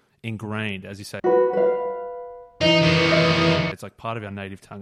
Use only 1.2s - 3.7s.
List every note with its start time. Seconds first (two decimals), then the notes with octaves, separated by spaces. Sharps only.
1.24 F#4 B4
1.53 B4 F5
2.61 E3 D#4 D#5
2.82 D#3 B3
3.10 D#5 E5